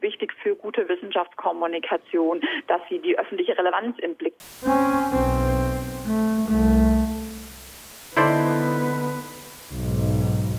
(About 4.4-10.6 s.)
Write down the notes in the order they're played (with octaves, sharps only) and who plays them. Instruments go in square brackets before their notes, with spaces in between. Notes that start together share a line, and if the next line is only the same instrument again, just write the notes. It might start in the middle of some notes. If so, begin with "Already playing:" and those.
[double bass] C4 C#4
B1 C4
A3
C2 A3
[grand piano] D3 D#4 A4 [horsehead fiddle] B3 B4 [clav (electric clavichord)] E4 C5 D5
[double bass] B1 G#2